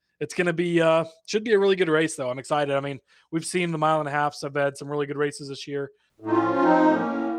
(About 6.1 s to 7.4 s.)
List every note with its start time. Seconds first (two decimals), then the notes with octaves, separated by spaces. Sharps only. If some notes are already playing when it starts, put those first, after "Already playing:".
6.20 A2
6.26 D#4
6.30 C#4 F4
6.42 F3
6.62 F3 C4 D#4
6.84 A2 C4
6.94 A#3 C#4
7.05 A2